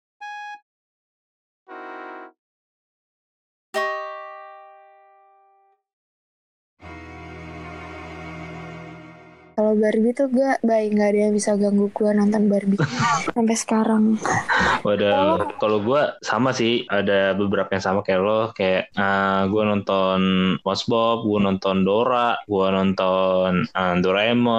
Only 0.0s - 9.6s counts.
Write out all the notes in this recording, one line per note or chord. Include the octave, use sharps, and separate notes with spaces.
G#5
C4 D#4 E4 F#4 A#4
G4 D#5 C#6
E2 B2 E3 D#4 F#4 F5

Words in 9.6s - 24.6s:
Kalau Barbie tuh gue baik nggak ada yang bisa ganggu gue nonton Barbie sampai sekarang. Waduh, kalau gue sama sih, ada beberapa yang sama kayak lo, kayak uh, gue nonton SpongeBob, gue nonton Dora, gue nonton uh, Doraemon,